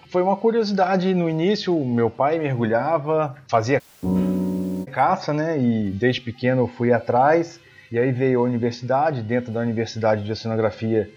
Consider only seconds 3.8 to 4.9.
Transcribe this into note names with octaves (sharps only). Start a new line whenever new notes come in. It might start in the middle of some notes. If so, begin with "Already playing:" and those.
F#2 D3 F#3 B3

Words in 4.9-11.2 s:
caça, né? E desde pequeno eu fui atrás. E aí veio a universidade, dentro da universidade de oceanografia,